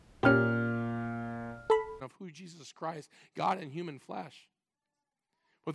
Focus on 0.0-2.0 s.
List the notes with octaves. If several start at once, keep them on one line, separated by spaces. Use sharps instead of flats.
A#2 C#4 G4 F6
A4 B5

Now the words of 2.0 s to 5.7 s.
of who Jesus Christ, God in human flesh. But